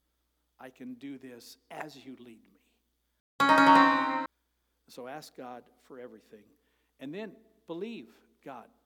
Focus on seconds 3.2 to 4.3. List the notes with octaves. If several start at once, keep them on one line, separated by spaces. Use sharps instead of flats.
C#4
D#4
C#4
F#3
C4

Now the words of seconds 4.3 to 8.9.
So ask God for everything. And then believe God